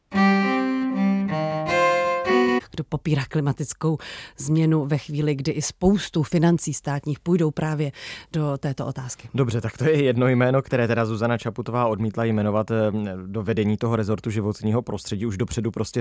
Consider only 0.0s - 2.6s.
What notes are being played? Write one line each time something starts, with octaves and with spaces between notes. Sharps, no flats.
G3 G4
C4
G3
D#3
F4 C5
B3 F#4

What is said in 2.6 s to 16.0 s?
kdo popírá klimatickou změnu ve chvíli, kdy i spoustu financí státních půjdou právě do této otázky. Dobře, tak to je jedno jméno, které teda Zuzana Čaputová odmítla jmenovat eh, do vedení toho rezortu životního prostředí. Už dopředu prostě